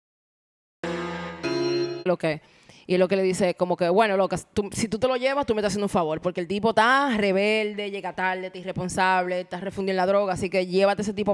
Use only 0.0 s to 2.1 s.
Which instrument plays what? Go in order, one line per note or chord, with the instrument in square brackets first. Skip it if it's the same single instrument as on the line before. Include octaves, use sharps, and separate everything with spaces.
[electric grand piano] E2 E3 F3
[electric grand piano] C#3 E4 D#7 [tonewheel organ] F4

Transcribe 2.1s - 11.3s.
es lo que es. Y lo que le dice, como que, bueno, loca, si tú te lo llevas, tú me estás haciendo un favor, porque el tipo está rebelde, llega tarde, está irresponsable, está refundido en la droga, así que llévate ese tipo